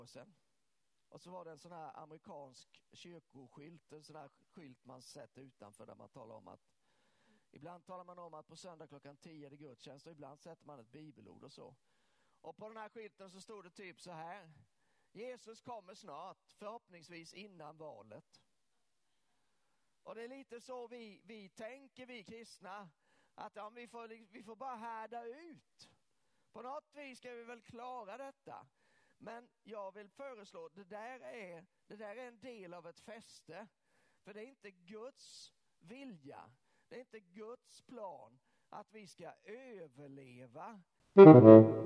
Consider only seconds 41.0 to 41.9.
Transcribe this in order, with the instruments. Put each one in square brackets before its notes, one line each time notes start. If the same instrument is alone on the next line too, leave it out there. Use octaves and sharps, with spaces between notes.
[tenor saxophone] G3
D#3
B2
A2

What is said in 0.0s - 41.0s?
sedan. Och så var det en sån här amerikansk kyrkoskylt, en sån här skylt man sätter utanför där man talar om att Ibland talar man om att på söndag klockan 10 är det gudstjänst och ibland sätter man ett bibelord och så. Och på den här skylten så stod det typ så här. Jesus kommer snart, förhoppningsvis innan valet. Och det är lite så vi, vi tänker, vi kristna, att ja, vi, får, vi får bara härda ut. På något vis ska vi väl klara detta. Men jag vill föreslå, det där, är, det där är en del av ett fäste. För det är inte Guds vilja, det är inte Guds plan att vi ska överleva